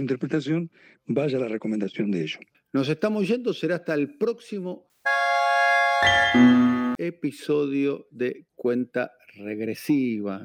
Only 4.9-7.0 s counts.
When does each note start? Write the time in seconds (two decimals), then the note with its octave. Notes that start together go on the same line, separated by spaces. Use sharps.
5.06 C#5 F5 G#5
6.03 A6 B6 G7
6.34 B2